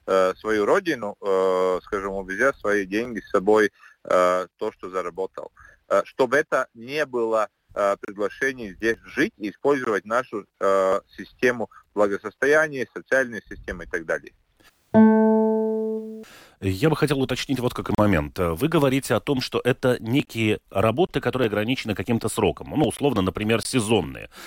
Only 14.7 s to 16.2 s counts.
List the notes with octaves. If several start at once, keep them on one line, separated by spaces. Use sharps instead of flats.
A3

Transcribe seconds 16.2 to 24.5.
Я бы хотел уточнить вот какой момент. Вы говорите о том, что это некие работы, которые ограничены каким-то сроком. Ну, условно, например, сезонные.